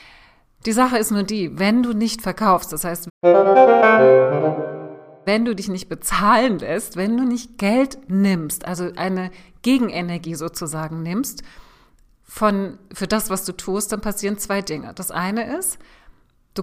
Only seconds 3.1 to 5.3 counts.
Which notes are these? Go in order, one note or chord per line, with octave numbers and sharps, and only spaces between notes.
F3
G3
G3
C4
A#3
A3
C3
D3
D#3